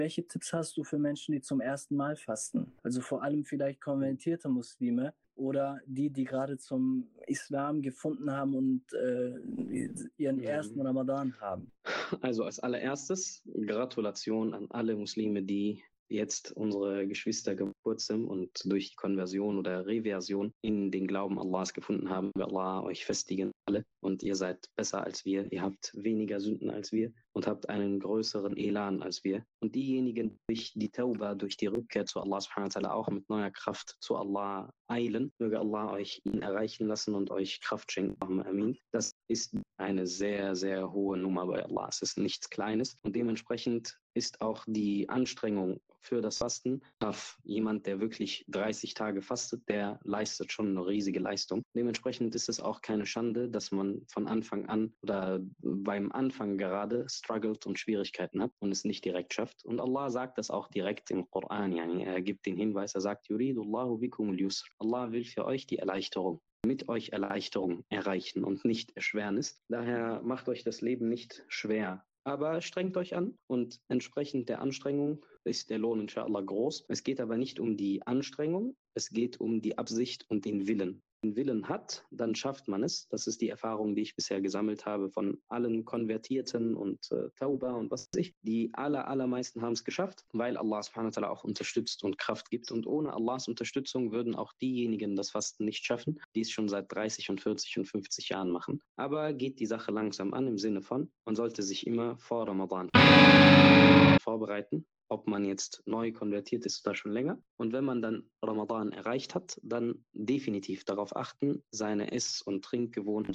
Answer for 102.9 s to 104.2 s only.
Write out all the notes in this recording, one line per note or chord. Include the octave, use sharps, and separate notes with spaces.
G2 D3 B3 C#4